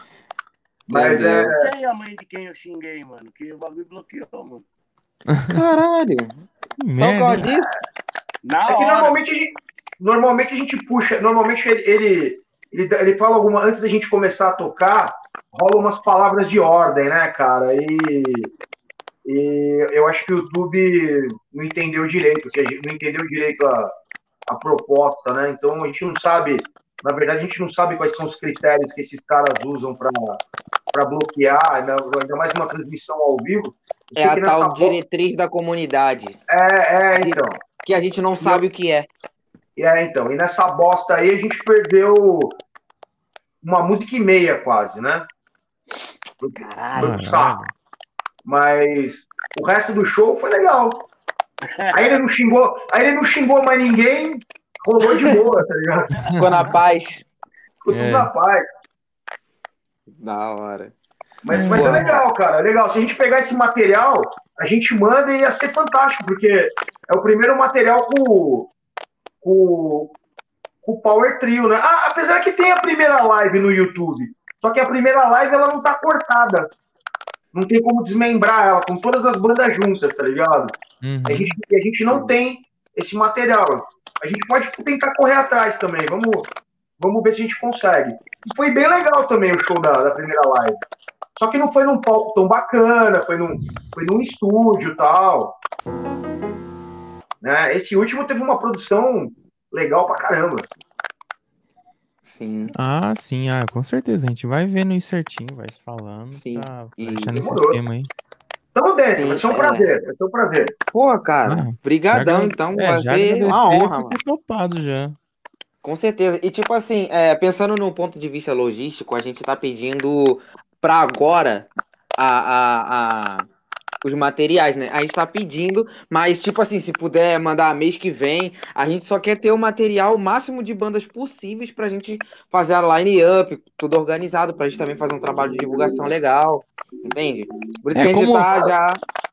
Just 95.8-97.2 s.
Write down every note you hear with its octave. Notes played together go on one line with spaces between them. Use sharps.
F#1 F2 F3 B3
C#4
D#4
G#3 G#4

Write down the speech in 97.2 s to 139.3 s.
Né? Esse último teve uma produção legal pra caramba. Sim. Ah, sim, ah, com certeza. A gente vai vendo isso certinho, vai se falando. Sim. Pra, pra deixar nesse esquema aí. Tamo dentro, sim, vai ser um é. prazer, vai ser um prazer. Pô, cara, ah, brigadão, então, é, vai ser uma honra, mano. topado já. Com certeza. E tipo assim, é, pensando no ponto de vista logístico, a gente tá pedindo para agora a, a, a, os materiais, né? A gente tá pedindo, mas tipo assim, se puder mandar mês que vem, a gente só quer ter o material o máximo de bandas possíveis pra gente fazer a line-up, tudo organizado, pra gente também fazer um trabalho de divulgação legal, entende? Por isso é que a gente como... tá já